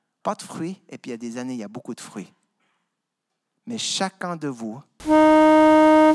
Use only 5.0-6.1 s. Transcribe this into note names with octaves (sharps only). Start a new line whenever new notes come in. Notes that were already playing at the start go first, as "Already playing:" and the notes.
D#4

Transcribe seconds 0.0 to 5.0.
pas de fruits, et puis il y a des années, il y a beaucoup de fruits. Mais chacun de vous,